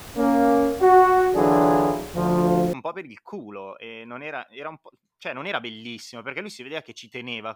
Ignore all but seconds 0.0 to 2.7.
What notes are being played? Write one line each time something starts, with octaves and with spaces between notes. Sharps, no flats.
A#3 C#4
F#4
D3 E3 F#3 D4 F4 G#4
D2 F3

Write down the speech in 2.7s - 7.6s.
un po' per il culo e non era, era un po'... Cioè, non era bellissimo perché lui si vedeva che ci teneva